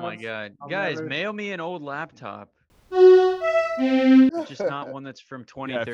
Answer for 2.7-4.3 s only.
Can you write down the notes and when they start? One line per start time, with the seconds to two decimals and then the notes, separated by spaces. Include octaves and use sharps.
2.90 F#4
3.39 E5
3.77 C4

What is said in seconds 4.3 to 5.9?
just not one that's from Yeah, 2013.